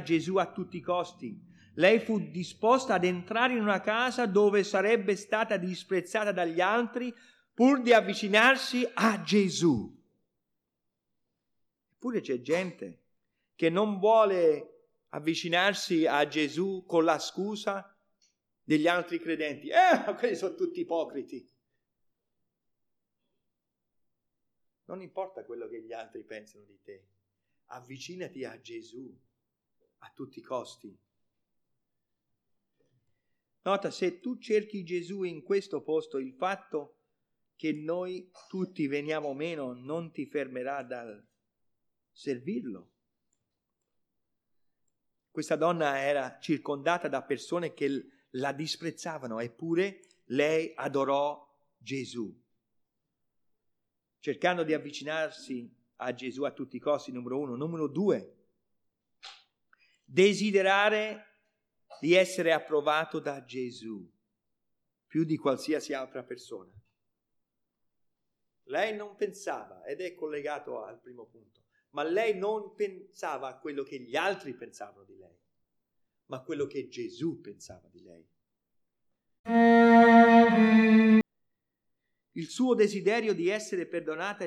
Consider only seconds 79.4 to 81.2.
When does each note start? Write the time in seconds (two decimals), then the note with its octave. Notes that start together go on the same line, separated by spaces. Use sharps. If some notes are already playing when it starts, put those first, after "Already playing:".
79.50 A#3
80.52 A3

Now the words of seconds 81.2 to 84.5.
Il suo desiderio di essere perdonata